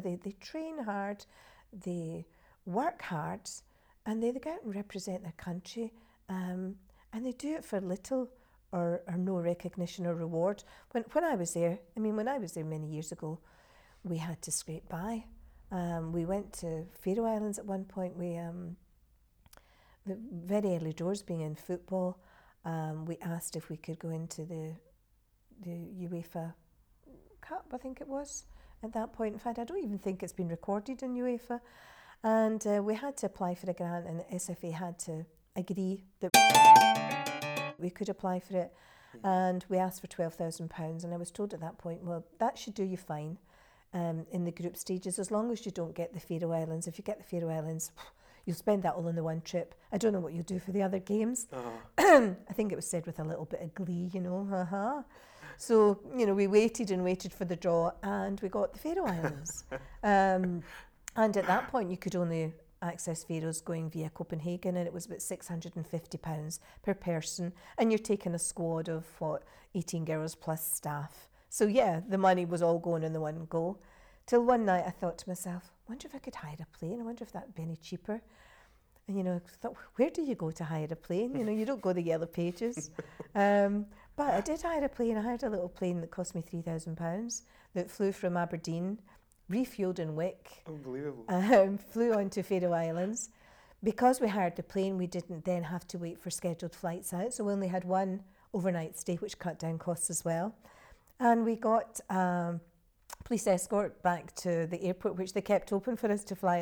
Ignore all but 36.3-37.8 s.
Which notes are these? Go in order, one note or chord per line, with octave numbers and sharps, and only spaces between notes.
A3 G5
D3 A5
A3
G5
A3
D3
C#4
D3
D3
C#4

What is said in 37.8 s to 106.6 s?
we could apply for it. And we asked for twelve thousand pounds, and I was told at that point, well, that should do you fine um, in the group stages as long as you don't get the Faroe Islands. If you get the Faroe Islands, you'll spend that all on the one trip. I don't know what you'll do for the other games. Uh, I think it was said with a little bit of glee, you know, haha. So, you know, we waited and waited for the draw and we got the Faroe Islands. um, and at that point, you could only access Faroes going via Copenhagen and it was about £650 per person. And you're taking a squad of, what, 18 girls plus staff. So, yeah, the money was all going in the one go. Till one night I thought to myself, wonder if I could hire a plane. I wonder if that would be any cheaper. And you know, I thought, where do you go to hire a plane? You know, you don't go the yellow pages. Um, but I did hire a plane. I hired a little plane that cost me three thousand pounds that flew from Aberdeen, refueled in Wick, unbelievable. um, flew on to Faroe Islands. Because we hired the plane, we didn't then have to wait for scheduled flights out. So we only had one overnight stay, which cut down costs as well. And we got um, police escort back to the airport, which they kept open for us to fly